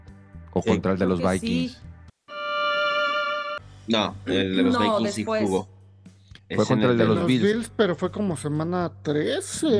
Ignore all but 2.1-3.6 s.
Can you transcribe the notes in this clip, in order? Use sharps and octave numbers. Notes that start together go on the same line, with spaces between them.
D5 F6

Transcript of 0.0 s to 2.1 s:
¿O contra el de los Vikings?